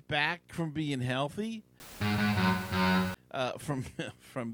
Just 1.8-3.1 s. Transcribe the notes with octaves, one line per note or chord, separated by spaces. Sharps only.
G#2
G#2
F#2
F#2